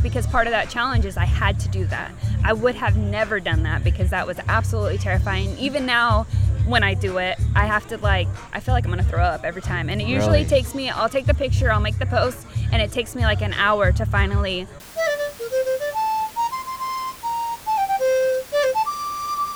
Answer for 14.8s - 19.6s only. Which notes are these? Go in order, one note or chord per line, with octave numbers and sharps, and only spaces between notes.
E5
D5
D5
A#4
C5
C5
D5
A5
A#5
C6
C6
C6
A#5
A5
G5
G5
C5
D5
C5
A5
D6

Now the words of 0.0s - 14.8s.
because part of that challenge is I had to do that. I would have never done that because that was absolutely terrifying. Even now when I do it, I have to like I feel like I'm going to throw up every time. And it usually Really? takes me I'll take the picture, I'll make the post, and it takes me like an hour to finally